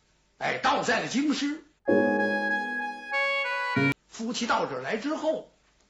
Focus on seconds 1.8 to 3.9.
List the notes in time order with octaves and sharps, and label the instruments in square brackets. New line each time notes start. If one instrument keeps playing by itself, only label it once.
[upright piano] G#3 B3 D#4 A#4 C#5 [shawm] G#5
[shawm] G#5
G#5
G#5
C#5
B4
[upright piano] C#3 [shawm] A#4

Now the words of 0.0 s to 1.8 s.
哎，到在了京师。